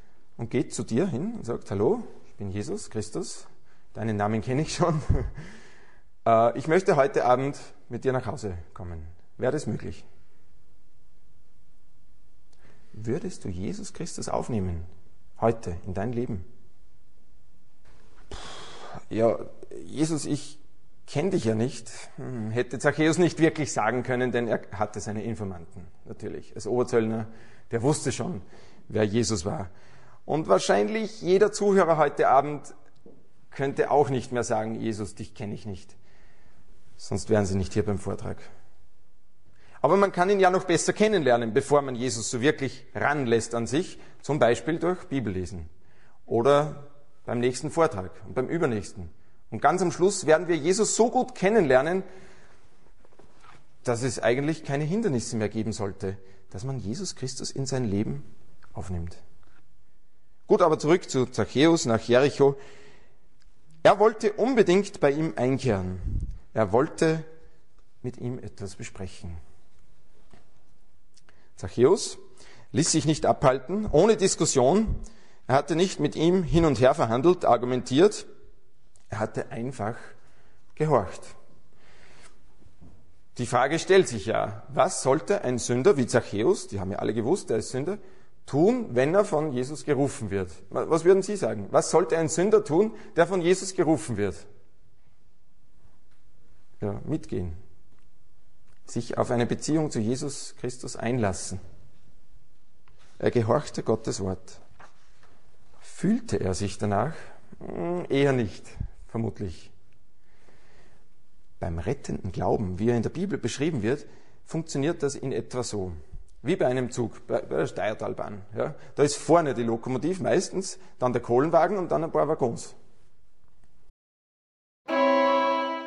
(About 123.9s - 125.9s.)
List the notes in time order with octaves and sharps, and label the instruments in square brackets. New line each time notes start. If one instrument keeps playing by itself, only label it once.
[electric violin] C4 C#5 [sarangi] E4